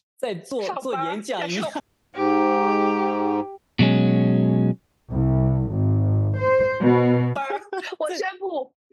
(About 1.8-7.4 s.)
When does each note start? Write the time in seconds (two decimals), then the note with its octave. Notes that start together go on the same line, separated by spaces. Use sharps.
2.15 G#2 G4
3.79 B2 F#3 G#3 C#4
5.11 C2
5.70 G#1
6.38 C5
6.81 B2